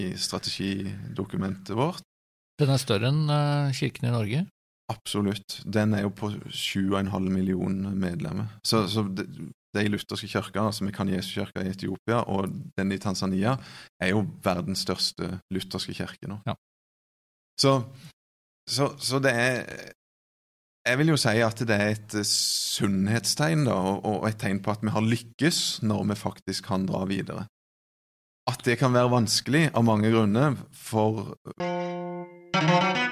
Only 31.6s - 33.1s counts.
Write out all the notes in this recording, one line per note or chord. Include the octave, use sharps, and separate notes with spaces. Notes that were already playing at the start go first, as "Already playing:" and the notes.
Already playing: F3
F#3
D#3
F3
F#3
B3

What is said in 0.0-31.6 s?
strategidokumentet vårt. Den er større enn eh, kirken i Norge. Absolutt. Den er jo på 7,5 millioner medlemmer. Så, så de, de lutherske kirkene, altså Mekaniesukirka i Etiopia og den i Tanzania, er jo verdens største lutherske kirke nå. Ja. Så, så, så det er Jeg vil jo si at det er et sunnhetstegn da, og, et tegn på at vi har lykkes når vi faktisk kan dra videre. At det kan være vanskelig av mange grunner for